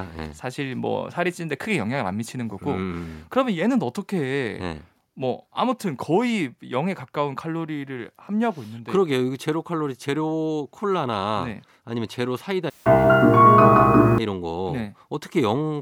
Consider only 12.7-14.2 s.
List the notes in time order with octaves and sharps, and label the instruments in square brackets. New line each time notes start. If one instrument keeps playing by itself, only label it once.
[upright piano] C2
C2
F6
A#2
C#6
G#3
C2 D#6
C2 D#6
A#2 D#6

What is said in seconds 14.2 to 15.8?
이런 거 네. 어떻게 0